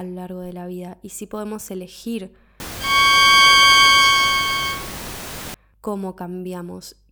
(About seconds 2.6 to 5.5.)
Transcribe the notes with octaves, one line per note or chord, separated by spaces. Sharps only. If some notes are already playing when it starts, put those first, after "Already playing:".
C#6 G6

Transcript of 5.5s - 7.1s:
cómo cambiamos,